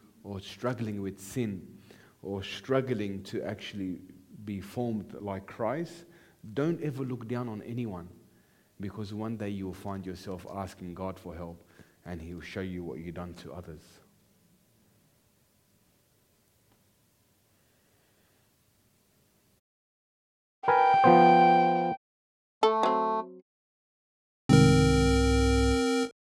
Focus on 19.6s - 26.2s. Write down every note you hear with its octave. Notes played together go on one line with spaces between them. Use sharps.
A#4 B4 G5 G#5
F3 B3 C5
A3 A4
F#3 C4
C2 G#2 D#3 C4 A#4